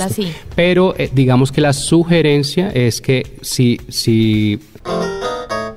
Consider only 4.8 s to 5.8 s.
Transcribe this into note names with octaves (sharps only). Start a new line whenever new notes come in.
A#2 D3 F3 G3 A3
G3 A#4
A#3 B3 D4 D#4
A2 D#4 C#5